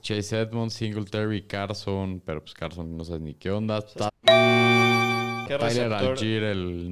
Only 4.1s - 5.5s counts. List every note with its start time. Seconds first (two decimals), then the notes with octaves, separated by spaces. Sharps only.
4.28 A#2 F#4 E5 G5 D6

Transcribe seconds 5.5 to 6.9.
qué Tyler? Algier, el